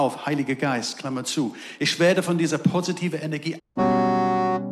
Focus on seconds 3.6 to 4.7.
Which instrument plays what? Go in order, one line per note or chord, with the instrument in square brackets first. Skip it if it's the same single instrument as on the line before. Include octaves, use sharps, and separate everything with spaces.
[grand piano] B2 G3 C#4 [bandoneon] F#3 F#4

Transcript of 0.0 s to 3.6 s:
auf, Heiliger Geist, Klammer zu. Ich werde von dieser positiven Energie